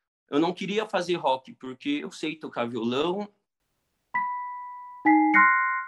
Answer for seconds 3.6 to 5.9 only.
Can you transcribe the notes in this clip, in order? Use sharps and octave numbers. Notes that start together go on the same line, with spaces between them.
B5 B6
D#4 G#5 B6 C7
C6 F6 F#6 A#6 C7 C#7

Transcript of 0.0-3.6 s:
Eu não queria fazer rock porque eu sei tocar violão,